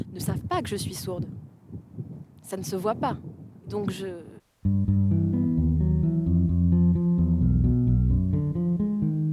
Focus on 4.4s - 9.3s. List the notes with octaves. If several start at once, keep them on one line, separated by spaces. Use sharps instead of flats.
G2
G2
E3
B3
D#2
F#3
E3
F2
F2
F3
F3
E2
B1
B2
B1
F#2
D3
F3
G#3
D#3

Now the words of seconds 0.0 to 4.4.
ne savent pas que je suis sourde. Ça ne se voit pas. Donc, je,